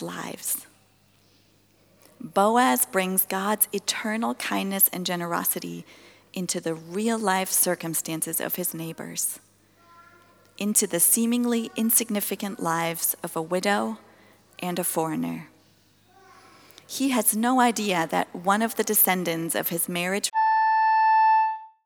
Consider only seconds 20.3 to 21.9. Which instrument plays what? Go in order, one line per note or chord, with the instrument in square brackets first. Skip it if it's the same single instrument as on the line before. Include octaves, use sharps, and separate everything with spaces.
[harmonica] A5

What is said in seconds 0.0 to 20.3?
lives. Boaz brings God's eternal kindness and generosity into the real life circumstances of his neighbors, into the seemingly insignificant lives of a widow and a foreigner. He has no idea that one of the descendants of his marriage